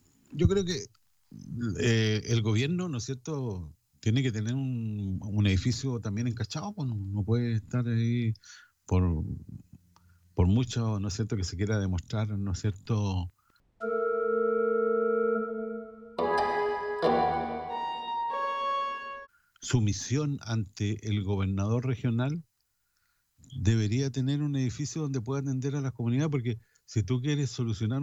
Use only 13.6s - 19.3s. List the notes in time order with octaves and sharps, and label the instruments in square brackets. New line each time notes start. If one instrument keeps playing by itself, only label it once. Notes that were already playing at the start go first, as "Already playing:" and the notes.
[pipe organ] A3 A4 A#4
[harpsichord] E2 [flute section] G#4 B5
[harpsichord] D#5 G5 G#5
[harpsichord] D#2 D#3 E3 [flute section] F#5 G5 B5
[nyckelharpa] A#5
C#5